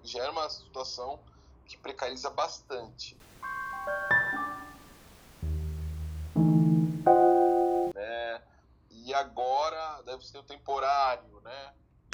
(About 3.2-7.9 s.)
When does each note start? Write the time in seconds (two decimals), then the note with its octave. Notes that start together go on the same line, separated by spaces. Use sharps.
3.43 C6 C#6 G6
3.73 G5 C#6
3.87 D5 F6 G6
4.11 B5 A6
4.33 C#4 D4 D6
5.43 D#2
6.36 D3 E3 A3 D#4
7.06 F4 C5 D#5 F#5 G5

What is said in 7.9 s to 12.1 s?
Né? E agora deve ser o temporário, né?